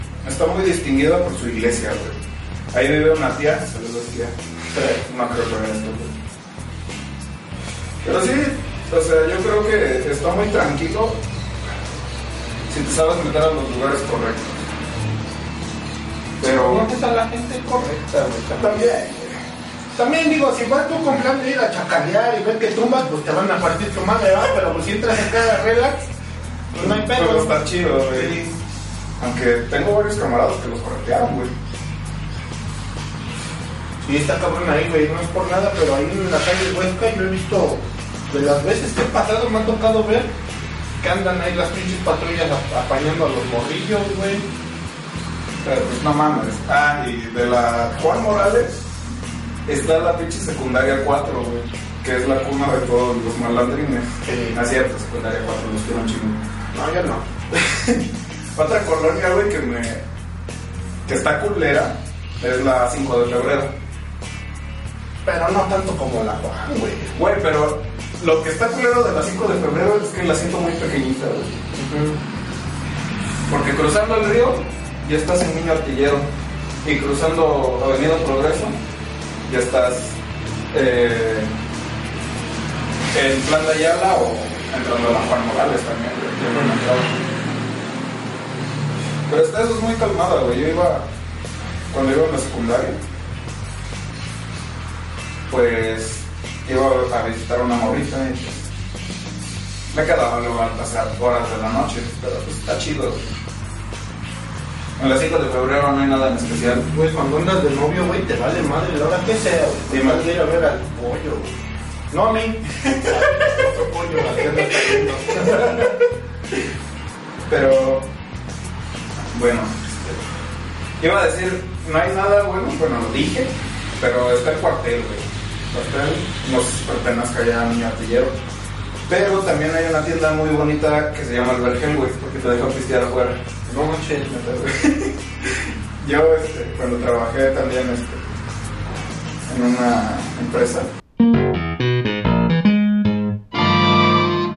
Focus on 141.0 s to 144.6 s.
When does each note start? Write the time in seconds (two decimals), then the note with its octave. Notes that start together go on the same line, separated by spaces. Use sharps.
141.20 A#3
141.33 F#1
141.53 E2
141.80 B2
142.05 G#2
142.24 A#1
142.49 E3
142.65 G#3
143.05 G#2
143.55 G2 D#3 A3 F4 A5 B5 D6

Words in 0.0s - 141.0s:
está muy distinguida por su iglesia, güey. Ahí vive una tía, saludos tía. No creo que esto, güey. Pero sí, o sea, yo creo que está muy tranquilo si te sabes meter a los lugares correctos. Pero Conoces a la gente correcta, güey. también, También digo, si vas tú con plan de ir a chacalear y ver que tumbas, pues te van a partir tu madre, ¿va? Pero pues si entras acá de relax, pues no hay pero pedo. está chido, güey. Sí. Aunque tengo varios camaradas que los corretearon, güey. Sí, está cabrón ahí, güey, no es por nada, pero ahí en la calle Huesca yo he visto, de las veces que he pasado me ha tocado ver que andan ahí las pinches patrullas ap- apañando a los morrillos, güey. Pero pues no mames. Ah, y de la Juan Morales está la pinche secundaria 4, güey. Que es la cuna de todos los malandrines. Sí. No es cierto, secundaria 4, los quiero un chingo. No, yo no. Otra colonia, güey, que me. que está culera es la 5 de febrero. Pero no tanto como la Juan, güey. Güey, pero lo que está culero de la 5 de febrero es que la siento muy pequeñita, güey. Porque cruzando el río ya estás en Niño Artillero. Y cruzando Avenida Progreso ya estás eh, en Plan de Ayala o entrando a la Juan Morales también. Yo no me. Pero esta eso es muy calmada, güey. Yo iba, cuando iba en la secundaria, pues iba a visitar a una morrita y me quedaba luego al pasar horas de la noche, pero pues está chido. En la 5 de febrero no hay nada en especial. Güey, cuando andas de novio, güey, te vale madre la hora que sea, Te vas a ir a ver al pollo, güey. No a mí. Pero, bueno, iba a decir, no hay nada bueno, bueno, lo dije, pero está el cuartel, güey. El cuartel nos pertenezca ya a Niño Artillero. Pero también hay una tienda muy bonita que se llama El Vergel, güey, porque te dejan pistear afuera. No manches, me. Yo, este, cuando trabajé también este, en una empresa,